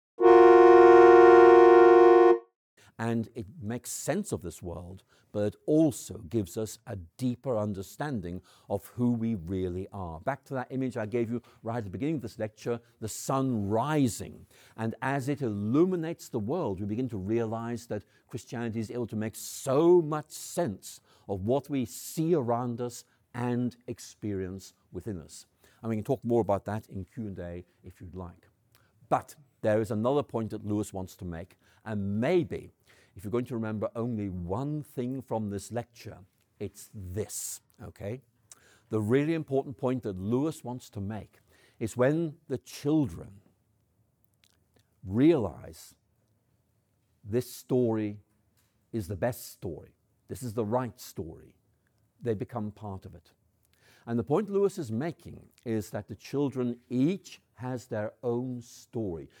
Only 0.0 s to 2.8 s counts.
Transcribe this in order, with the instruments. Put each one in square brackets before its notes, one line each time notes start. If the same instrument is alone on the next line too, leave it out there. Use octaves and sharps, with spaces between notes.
[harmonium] F4 F#4 A#4